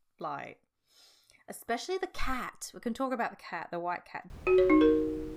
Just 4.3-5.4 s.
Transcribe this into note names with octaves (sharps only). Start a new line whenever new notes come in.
F#4
C#5
D#4
A#4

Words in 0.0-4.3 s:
Like especially the cat. We can talk about the cat, the white cat